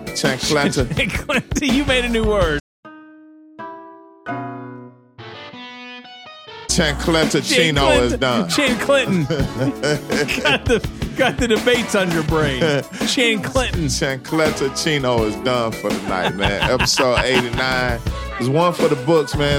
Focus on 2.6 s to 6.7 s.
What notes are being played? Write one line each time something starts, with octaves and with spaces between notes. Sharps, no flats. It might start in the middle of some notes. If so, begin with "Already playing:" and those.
D#4
E4 G4
B2 C#4 D#5 F5 F#6
A#2 A3
B3 D4
B3
F#5
D#5
A4 A#4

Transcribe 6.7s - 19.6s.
Chanclenta Chin Chino is done. Chin Clinton. got the got the debates on your brain. Chin Clinton. Chancleta Chino is done for the night, man. Episode 89 is one for the books, man.